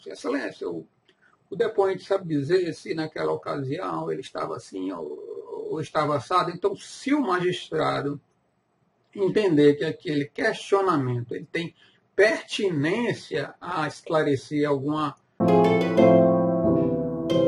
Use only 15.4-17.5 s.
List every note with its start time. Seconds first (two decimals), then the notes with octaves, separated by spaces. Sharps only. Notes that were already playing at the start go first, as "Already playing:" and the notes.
Already playing: A2 F3 A3 C4
15.48 G#4
15.64 A4
15.81 B4
15.97 A2 F3 A3 C4 C5
16.63 D2 C3 E3 B3
17.29 C3 E3 B3 C5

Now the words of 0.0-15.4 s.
Excelência, o, o depoente sabe dizer se naquela ocasião ele estava assim ou, ou estava assado. Então, se o magistrado entender que aquele questionamento ele tem pertinência a esclarecer alguma,